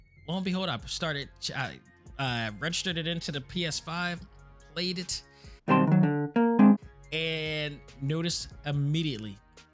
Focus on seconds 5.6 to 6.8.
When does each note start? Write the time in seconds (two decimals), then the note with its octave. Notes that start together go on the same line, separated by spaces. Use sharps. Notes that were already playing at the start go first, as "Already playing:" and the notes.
5.68 B1 D#3 G3 C4 A5 C6
5.87 D#3 F#3
6.03 D3
6.36 A#3
6.59 G#3 C4 D4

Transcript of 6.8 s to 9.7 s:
and noticed immediately